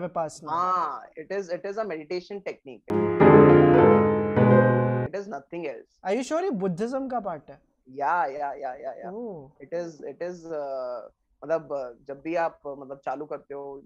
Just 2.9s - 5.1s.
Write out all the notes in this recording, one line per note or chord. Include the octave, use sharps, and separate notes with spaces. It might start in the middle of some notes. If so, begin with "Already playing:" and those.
Already playing: G#2 F3 G#3 G#4
F2 D3 F3 G#3 G#4
A4
G#4
F4
B4
G#2 G#3 A4
B2 G#3 B4
C5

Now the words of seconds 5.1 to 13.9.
it is nothing else are you sure ये बुद्धिज्म का पार्ट है? या या या या या इट इज़ इट इज़ मतलब जब भी आप मतलब चालू करते हो